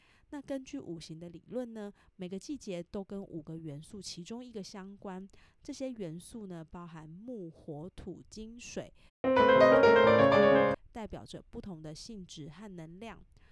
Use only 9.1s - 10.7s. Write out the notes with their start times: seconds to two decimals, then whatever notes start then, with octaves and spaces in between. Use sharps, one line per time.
9.24 C4
9.36 A3 B4
9.48 C5
9.55 C3
9.60 D#5
9.71 C#4 A#4
9.83 A3 A#4
9.96 C5
10.03 A2 D5
10.19 C#3 C#5
10.32 G#3 D5
10.42 C#5
10.51 C#3 C5